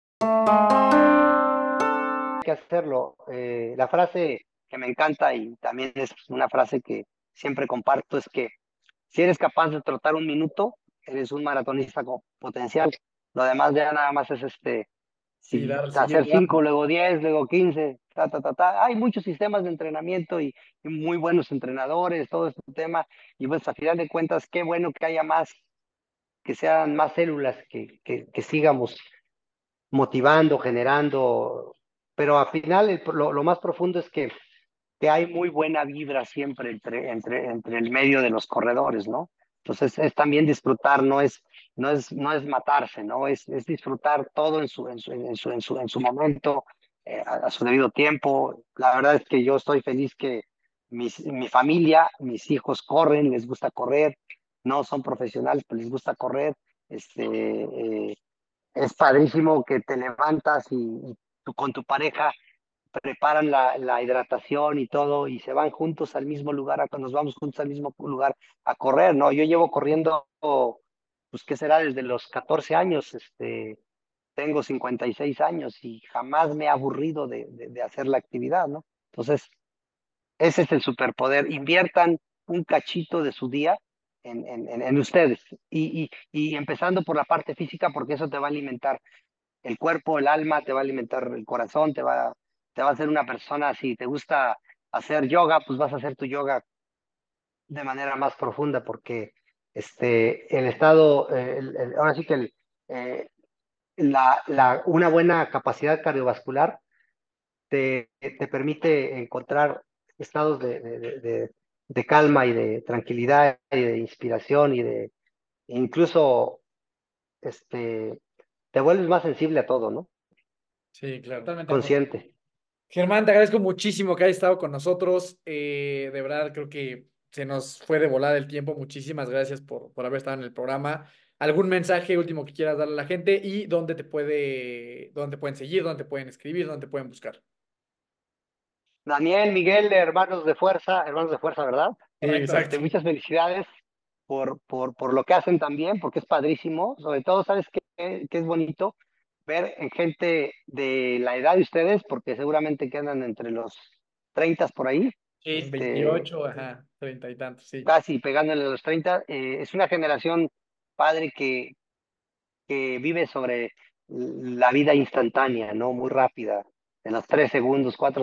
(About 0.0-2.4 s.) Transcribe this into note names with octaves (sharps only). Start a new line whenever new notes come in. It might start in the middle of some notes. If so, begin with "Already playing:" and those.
A3
G#3
C4
D4
A4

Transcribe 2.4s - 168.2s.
que hacerlo. Eh, la frase que me encanta y también es una frase que siempre comparto es que si eres capaz de trotar un minuto, eres un maratonista con potencial. Lo demás ya nada más es este, Sí, hacer seguir cinco, dando. luego diez, luego quince, ta, ta, ta, ta. Hay muchos sistemas de entrenamiento y, y muy buenos entrenadores, todo este tema. Y pues a final de cuentas, qué bueno que haya más, que sean más células, que, que, que sigamos motivando, generando. Pero al final el- lo, lo más profundo es que, que hay muy buena vibra siempre entre, entre, entre el medio de los corredores, ¿no? Entonces es también disfrutar, no es, no es, no es matarse, ¿no? Es, es disfrutar todo en su, en su, en su, en su, en su momento, eh, a, a su debido tiempo. La verdad es que yo estoy feliz que mis, mi familia, mis hijos corren, les gusta correr, no son profesionales, pero les gusta correr. Este, eh, es padrísimo que te levantas y, y tú con tu pareja preparan la, la hidratación y todo y se van juntos al mismo lugar, a- nos vamos juntos al mismo lugar a correr, ¿no? Yo llevo corriendo pues, ¿qué será? Desde los 14 años, este, tengo 56 años y jamás me he aburrido de, de, hacer la actividad, ¿no? Entonces, ese es el superpoder. Inviertan un cachito de su día en, en, en ustedes y, y, y empezando por la parte física, porque eso te va a alimentar el cuerpo, el alma, te va a alimentar el corazón, te va, te va a hacer una persona, si te gusta hacer yoga, pues vas a hacer tu yoga de manera más profunda, porque este, el estado, eh, el, el, ahora sí que el, eh, la, la, una buena capacidad cardiovascular te, te permite encontrar estados de, de, de, de, calma y de tranquilidad y de inspiración y de incluso este, te vuelves más sensible a todo, ¿no? Sí, claro. Totalmente. Consciente. Germán, te agradezco muchísimo que hayas estado con nosotros. Eh, de verdad, creo que se nos fue de volada el tiempo. Muchísimas gracias por, por haber estado en el programa. ¿Algún mensaje último que quieras darle a la gente y dónde te puede, dónde pueden seguir, dónde te pueden escribir, dónde te pueden buscar? Daniel, Miguel, hermanos de fuerza, hermanos de fuerza, ¿verdad? Exacto. Muchas felicidades por, por, por lo que hacen también, porque es padrísimo. Sobre todo, ¿sabes qué, qué es bonito? Ver en gente de la edad de ustedes, porque seguramente quedan entre los 30 por ahí. Sí, este, 28, ajá, 30 y tantos, sí. Casi pegándole a los 30. Eh, es una generación padre que, que vive sobre la vida instantánea, ¿no? Muy rápida, en los tres segundos, cuatro